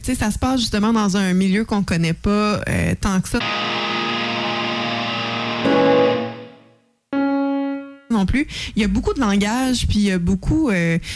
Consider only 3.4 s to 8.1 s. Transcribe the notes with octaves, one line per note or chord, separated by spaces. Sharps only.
A#2 G#3
E3 C#4
C#4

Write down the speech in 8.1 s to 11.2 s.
non plus. Il y a beaucoup de langage, puis il y a beaucoup euh,